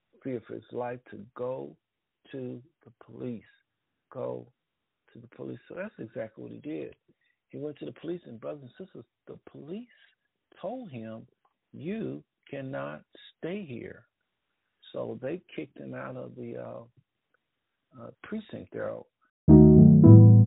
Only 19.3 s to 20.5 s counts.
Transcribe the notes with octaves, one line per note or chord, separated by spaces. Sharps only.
D#2 D#3 A3 D#4 F#4
G2 D#3 F#3 A3
A2 E3 G3 B3 E4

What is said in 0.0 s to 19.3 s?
feared for his life to go to the police. Go to the police. So that's exactly what he did. He went to the police and brothers and sisters, the police told him, you cannot stay here. So they kicked him out of the uh, uh, precinct there.